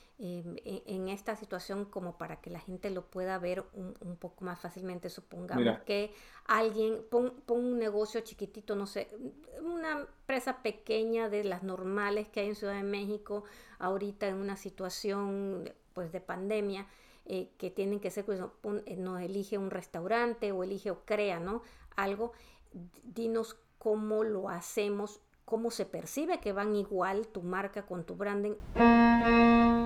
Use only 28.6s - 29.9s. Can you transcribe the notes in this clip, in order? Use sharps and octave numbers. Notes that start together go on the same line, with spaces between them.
A#3
A#3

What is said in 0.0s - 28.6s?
em, en, esta situación como para que la gente lo pueda ver un, poco más fácilmente. Supongamos que alguien pone un negocio chiquitito, no sé, una empresa pequeña de las normales que hay en Ciudad de México ahorita en una situación pues de pandemia. Eh, que tienen que ser, pues, eh, no, elige un restaurante o elige o crea, ¿no? Algo dinos cómo lo hacemos, cómo se percibe que van igual tu marca con tu branding